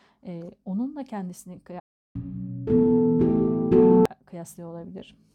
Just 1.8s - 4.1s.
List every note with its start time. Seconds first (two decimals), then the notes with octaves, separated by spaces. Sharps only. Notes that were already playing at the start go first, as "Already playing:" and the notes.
2.15 B2 F#3 C#4
2.67 E3 B3 E4 A4
3.19 A3 E4 G4
3.72 F#3 B3 F#4 A4